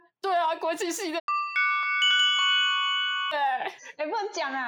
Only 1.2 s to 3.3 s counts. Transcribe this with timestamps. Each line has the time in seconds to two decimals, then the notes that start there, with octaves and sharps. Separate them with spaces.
1.28 D6
1.56 F#6 C#7
1.83 D6
2.02 F#7
2.11 F#6
2.19 F#7
2.39 C#6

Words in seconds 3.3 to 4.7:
哎，不能讲啊！